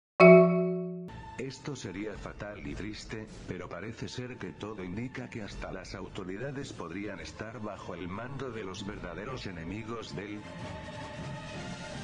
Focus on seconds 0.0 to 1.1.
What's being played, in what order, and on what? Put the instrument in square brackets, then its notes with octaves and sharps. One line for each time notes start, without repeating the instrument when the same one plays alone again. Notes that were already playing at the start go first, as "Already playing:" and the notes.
[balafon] F3 F#4 E5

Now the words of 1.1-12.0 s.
Esto sería fatal y triste, pero parece ser que todo indica que hasta las autoridades podrían estar bajo el mando de los verdaderos enemigos del